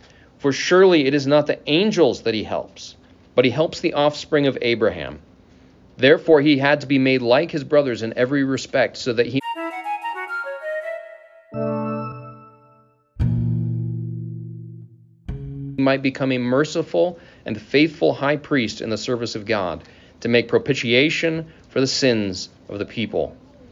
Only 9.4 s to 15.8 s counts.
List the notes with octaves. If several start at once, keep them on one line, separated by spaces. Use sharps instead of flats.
A#5
E4
F#5
G#5
A#5
F#4
F6
C#5
D#5
E5
B2 A3 D4 E6
A#2 E3
C#3